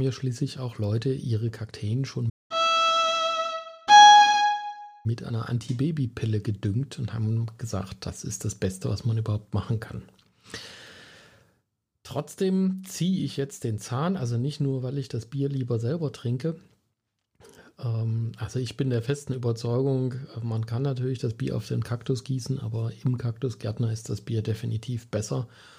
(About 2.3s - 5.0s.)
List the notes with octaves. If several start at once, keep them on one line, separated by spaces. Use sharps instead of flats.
E5
G#5